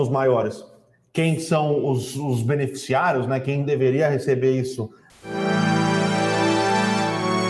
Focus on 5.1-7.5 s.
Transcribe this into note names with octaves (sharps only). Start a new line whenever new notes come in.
A2 E3 G3 G5
A5
A2 F#3 C#6